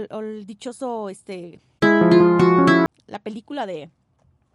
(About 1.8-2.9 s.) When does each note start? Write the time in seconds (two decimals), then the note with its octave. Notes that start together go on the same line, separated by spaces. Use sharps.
1.82 G#3 E4
2.01 F3
2.11 F4
2.20 F3
2.39 F3 F#4
2.58 C#4
2.67 E4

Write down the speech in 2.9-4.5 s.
la película de,